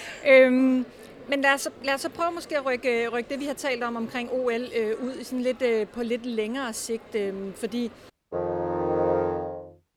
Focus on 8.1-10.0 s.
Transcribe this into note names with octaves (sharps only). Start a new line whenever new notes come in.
F2 D#3